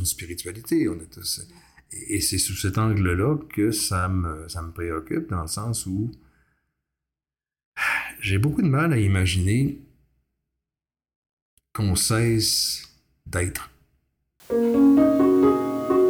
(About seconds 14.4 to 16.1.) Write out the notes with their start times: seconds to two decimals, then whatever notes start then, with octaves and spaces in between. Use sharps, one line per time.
14.50 A#3
14.74 C#4
14.97 D#4
15.19 F#4
15.43 G#4
15.90 F#4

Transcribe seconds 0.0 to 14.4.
une spiritualité, on a tous. Et, c'est sous cet angle-là que ça me, ça me préoccupe, dans le sens où j'ai beaucoup de mal à imaginer qu'on cesse d'être.